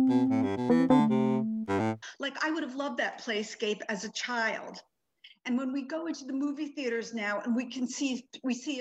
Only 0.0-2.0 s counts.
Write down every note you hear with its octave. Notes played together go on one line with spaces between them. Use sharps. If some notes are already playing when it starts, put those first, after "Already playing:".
Already playing: C4
B2
A2
G2
B2
E3 B3
C4
D3 C4
A3
C3
G2
A2